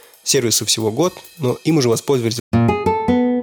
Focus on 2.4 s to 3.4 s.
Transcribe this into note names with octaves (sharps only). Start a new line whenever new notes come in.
A#2
G#4
A4
B3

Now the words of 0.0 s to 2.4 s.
Сервису всего год, но им уже воспользовались